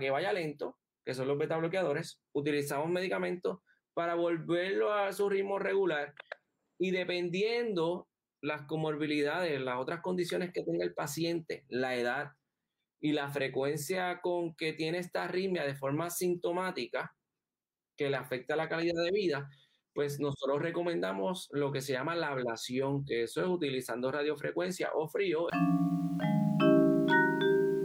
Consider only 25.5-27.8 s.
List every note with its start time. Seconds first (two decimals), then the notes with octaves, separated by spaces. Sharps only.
25.52 E3 F3 C#4 D4
26.20 D#3 F#3 G#3
26.60 C#4 E4 G4 D#5
27.08 F#4 A#5 F#6 A#6
27.41 G4